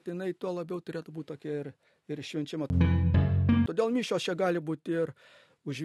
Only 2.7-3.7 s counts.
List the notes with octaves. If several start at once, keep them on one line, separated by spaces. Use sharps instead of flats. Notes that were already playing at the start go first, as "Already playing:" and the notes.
Already playing: F2 C3
E3
F#2 C#3
A#3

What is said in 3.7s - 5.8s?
Todėl mišios čia gali būti ir už